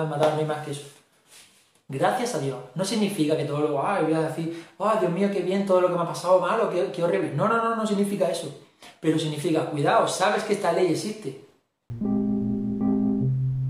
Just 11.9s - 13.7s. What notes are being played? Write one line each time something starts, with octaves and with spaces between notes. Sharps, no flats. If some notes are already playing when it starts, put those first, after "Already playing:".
Already playing: A#2
G#3 C4 G4
A#2
G#3 C4 G4
C3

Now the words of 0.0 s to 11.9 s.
haber matado, no hay más que eso. Gracias a Dios. No significa que todo lo voy a decir, oh, Dios mío, qué bien todo lo que me ha pasado malo, qué, qué horrible. No, no, no, no significa eso. Pero significa, cuidado, sabes que esta ley existe.